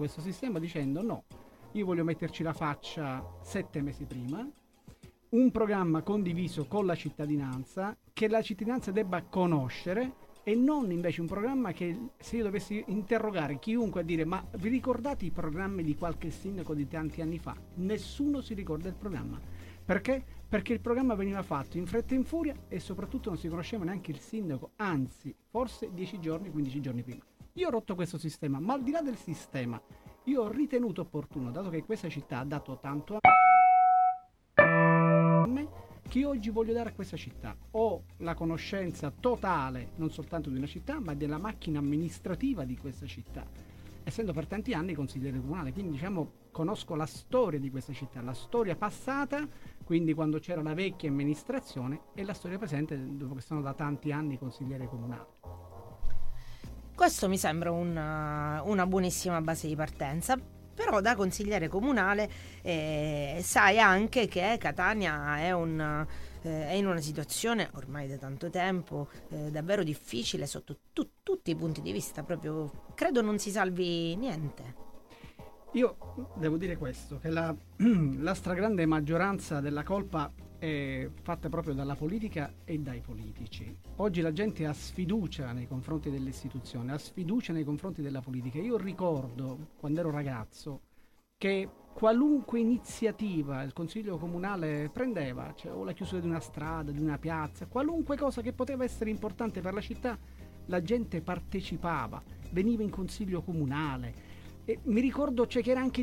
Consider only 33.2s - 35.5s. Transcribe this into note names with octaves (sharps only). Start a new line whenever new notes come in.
F#5 E6
E3 E4 D5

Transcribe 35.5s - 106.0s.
me, che oggi voglio dare a questa città. Ho la conoscenza totale non soltanto di una città, ma della macchina amministrativa di questa città. Essendo per tanti anni consigliere comunale, quindi diciamo conosco la storia di questa città, la storia passata, quindi quando c'era la vecchia amministrazione, e la storia presente dopo che sono da tanti anni consigliere comunale. Questo mi sembra una, una buonissima base di partenza. Però da consigliere comunale eh, sai anche che Catania è, un, eh, è in una situazione ormai da tanto tempo eh, davvero difficile sotto tu- tutti i punti di vista, proprio credo non si salvi niente. Io devo dire questo, che la, la stragrande maggioranza della colpa è fatta proprio dalla politica e dai politici. Oggi la gente ha sfiducia nei confronti delle istituzioni, ha sfiducia nei confronti della politica. Io ricordo, quando ero ragazzo, che qualunque iniziativa il Consiglio Comunale prendeva, cioè o la chiusura di una strada, di una piazza, qualunque cosa che poteva essere importante per la città, la gente partecipava, veniva in Consiglio Comunale. E mi ricordo cioè, che era anche